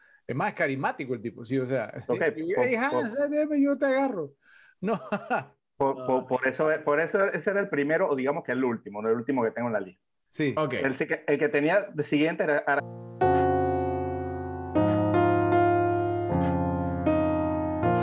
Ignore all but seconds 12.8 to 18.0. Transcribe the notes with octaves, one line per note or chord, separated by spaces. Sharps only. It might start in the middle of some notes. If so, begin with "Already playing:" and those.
Already playing: A#2 F3
F2 C#3 F3 F#4
G#2 F3 D#4
F4
F4
F2 C#3 F3
D#4
A#2 F3 F4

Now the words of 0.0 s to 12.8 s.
es más carismático el tipo, sí, o sea, Ok, hey, por- Hans, eh, déjame, yo te agarro. No, Por, por, por eso, por eso ese era el primero, o digamos que el último, no el último que tengo en la lista. sí. Ok, El, que- el que tenía de siguiente era,